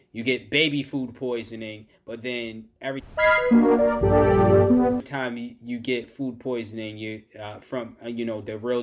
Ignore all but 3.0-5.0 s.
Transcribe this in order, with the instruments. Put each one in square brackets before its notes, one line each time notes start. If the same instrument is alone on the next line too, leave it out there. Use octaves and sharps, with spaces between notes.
[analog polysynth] D#5 B5 F6 G#6 B6 C7
B4
A#3 D4 F#4
A#4 D5
A#1 G2 A#2 G4 A4 D5
B3